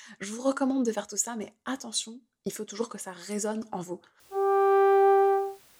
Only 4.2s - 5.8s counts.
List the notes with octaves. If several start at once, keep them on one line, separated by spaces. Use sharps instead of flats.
G4